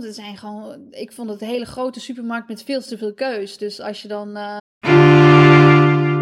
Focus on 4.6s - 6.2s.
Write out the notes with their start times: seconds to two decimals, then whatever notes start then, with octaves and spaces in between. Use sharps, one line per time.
4.84 D3 F4 G4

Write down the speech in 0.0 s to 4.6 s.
Het zijn gewoon, ik vond het een hele grote supermarkt met veel te veel keus. Dus als je dan,